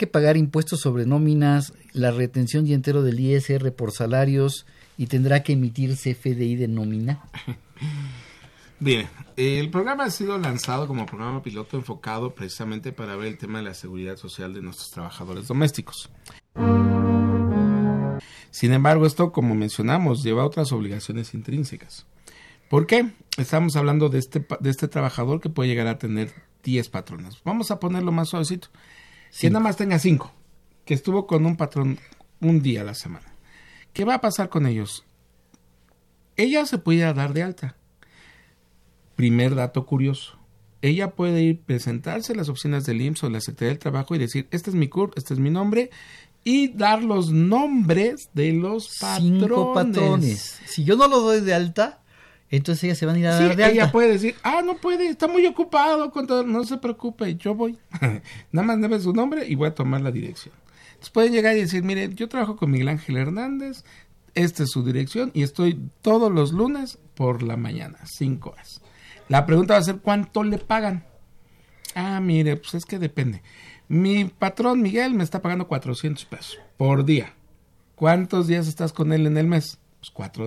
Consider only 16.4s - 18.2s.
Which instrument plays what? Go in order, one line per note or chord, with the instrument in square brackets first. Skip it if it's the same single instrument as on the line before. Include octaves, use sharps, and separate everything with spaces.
[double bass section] G2 A#3
A#3
F#2 C#3 G#3